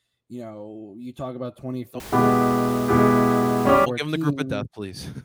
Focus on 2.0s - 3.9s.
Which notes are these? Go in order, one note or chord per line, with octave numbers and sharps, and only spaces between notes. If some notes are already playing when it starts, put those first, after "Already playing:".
B2 G#3 B3 E4 G4
B2 G#3 B3 E4 G4
G3 C#4 G4